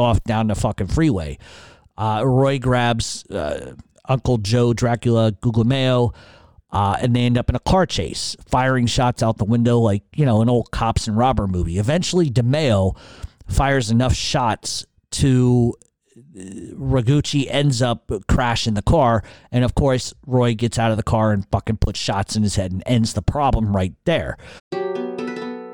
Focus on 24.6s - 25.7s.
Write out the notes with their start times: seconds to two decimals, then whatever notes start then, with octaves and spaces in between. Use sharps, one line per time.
24.72 F#3 G4
24.95 B3
25.18 B3 A4
25.27 B4
25.36 A4
25.42 B3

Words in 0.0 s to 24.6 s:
off down the fucking freeway. Uh, Roy grabs uh, Uncle Joe Dracula Guglielmo, uh, and they end up in a car chase, firing shots out the window like you know an old cops and robber movie. Eventually, DeMeo fires enough shots to Ragucci ends up crashing the car, and of course Roy gets out of the car and fucking puts shots in his head and ends the problem right there.